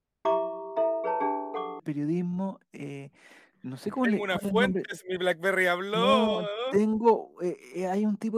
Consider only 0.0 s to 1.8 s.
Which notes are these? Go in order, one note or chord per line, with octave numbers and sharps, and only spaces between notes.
E4 G4 E5 A#5 C#6 D6
E4 A4 E5 A#5
G#4 B4 C#5 A5 A#5
D4 G4 G#4 A5
A4 F#5 C#6 D6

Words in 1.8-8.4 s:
periodismo. eh, no sé cómo le Tengo una cuál es el nombre. fuente, mi Blackberry No, habló. tengo, eh, eh, hay un tipo